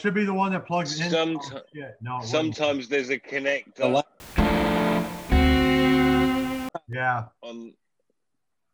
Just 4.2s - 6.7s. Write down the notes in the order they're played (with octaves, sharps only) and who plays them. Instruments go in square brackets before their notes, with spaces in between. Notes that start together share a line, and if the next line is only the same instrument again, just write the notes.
[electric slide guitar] F3 A3 D4 [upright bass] E4
[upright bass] D2 [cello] C4 [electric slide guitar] F#4